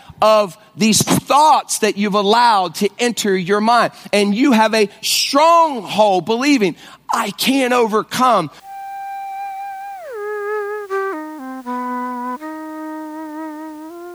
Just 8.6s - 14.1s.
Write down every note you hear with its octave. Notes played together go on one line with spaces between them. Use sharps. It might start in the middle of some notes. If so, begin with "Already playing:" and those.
G5
G#4
G4
D#4
C4
B3
D#4
F4